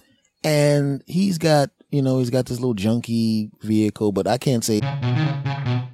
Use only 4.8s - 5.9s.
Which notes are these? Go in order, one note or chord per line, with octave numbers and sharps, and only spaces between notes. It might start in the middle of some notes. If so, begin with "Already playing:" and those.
C#3
B2
D#3
C#3
C#3
B2